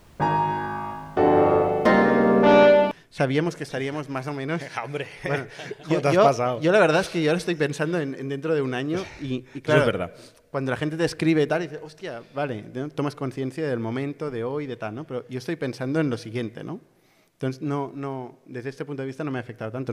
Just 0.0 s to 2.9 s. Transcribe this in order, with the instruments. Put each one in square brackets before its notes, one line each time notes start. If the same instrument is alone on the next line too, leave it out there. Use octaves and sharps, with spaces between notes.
[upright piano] G#1 G#5 A#5
[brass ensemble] G1 F2 [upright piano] D4 F#4 A4
[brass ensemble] C#2 G3 A#3 [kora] C4 D#4 F4
[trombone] D4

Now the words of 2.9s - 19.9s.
sabíamos que estaríamos más o menos... Hombre, Bueno, ¿cómo yo, te has yo- pasado? yo la verdad es que yo ahora estoy pensando en, en dentro de un año y, y claro, es verdad. cuando la gente te escribe y tal, y dices, hostia, vale, ¿no? tomas conciencia del momento, de hoy, de tal, ¿no? Pero yo estoy pensando en lo siguiente, ¿no? Entonces, no, no, desde este punto de vista no me ha afectado tanto.